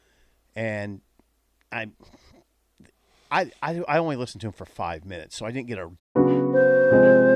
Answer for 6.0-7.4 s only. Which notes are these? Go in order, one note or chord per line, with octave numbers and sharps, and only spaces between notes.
C#3 F#3 B3 D4 F#4
C5
C3 F3 G#3 C4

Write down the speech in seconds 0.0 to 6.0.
and I, I, I, I only listened to him for five minutes, so I didn't get a